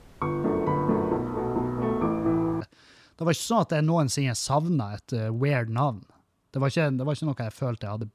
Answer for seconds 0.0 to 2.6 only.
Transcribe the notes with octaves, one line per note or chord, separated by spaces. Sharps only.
G1 C#6
F#2 D3 A3
G1 B5
F#2 D3 A3
B1
B2 A3
B1
B2 A3
A1 D6
A2 E3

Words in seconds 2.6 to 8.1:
jeg, det var ikke sånn at jeg noensinne savna et uh, weird navn. Det var, ikke, det var ikke noe jeg følte jeg hadde